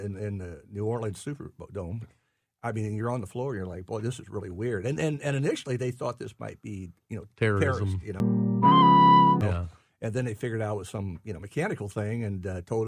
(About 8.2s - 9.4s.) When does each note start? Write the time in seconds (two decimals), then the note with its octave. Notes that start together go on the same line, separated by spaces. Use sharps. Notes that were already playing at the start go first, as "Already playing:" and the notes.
Already playing: A#2 G3 A#3
8.63 C#3 F3 G#3 B3 B5
8.72 C6
8.82 B5